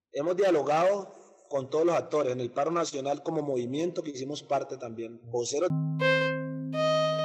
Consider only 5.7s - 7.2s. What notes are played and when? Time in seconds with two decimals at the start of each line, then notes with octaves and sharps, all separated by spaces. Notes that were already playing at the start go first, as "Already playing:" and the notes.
Already playing: D#3 C4
6.01 C5
6.76 D#5